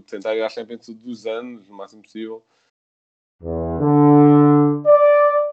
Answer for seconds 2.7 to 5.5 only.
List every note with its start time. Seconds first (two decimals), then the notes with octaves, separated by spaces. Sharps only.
3.43 E2
3.79 D3
4.86 D5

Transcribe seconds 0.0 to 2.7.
tentar ir à Champions dos anos, o máximo possível,